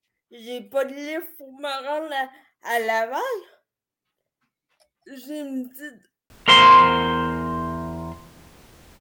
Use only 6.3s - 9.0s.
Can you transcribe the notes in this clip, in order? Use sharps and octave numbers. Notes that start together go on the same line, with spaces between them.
E2 A#4 C5 C6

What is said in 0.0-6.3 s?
j'ai pas de livre pour me rendre à, à Laval, j'ai une petite